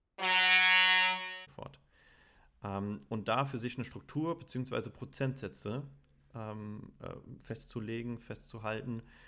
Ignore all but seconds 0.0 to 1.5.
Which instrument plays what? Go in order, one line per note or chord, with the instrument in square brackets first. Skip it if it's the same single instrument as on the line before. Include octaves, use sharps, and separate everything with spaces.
[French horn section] F#3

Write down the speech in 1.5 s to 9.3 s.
fort. Ähm, und da für sich eine Struktur bzw. Prozentsätze ähm, äh, festzulegen, festzuhalten,